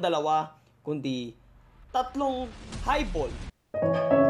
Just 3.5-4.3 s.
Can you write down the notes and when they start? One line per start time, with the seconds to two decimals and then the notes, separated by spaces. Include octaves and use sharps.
3.74 D#5
3.82 E3 C#5
4.11 C#3 C#5 E5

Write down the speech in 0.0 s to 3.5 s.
dalawa, kundi tatlong highball